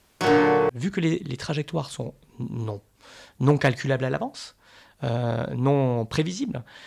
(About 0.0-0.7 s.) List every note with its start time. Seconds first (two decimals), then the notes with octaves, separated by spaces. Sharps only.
0.21 F#3
0.24 A#2
0.26 D3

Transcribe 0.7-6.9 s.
Vu que les, trajectoires sont non, calculables à l'avance, euh, non prévisibles,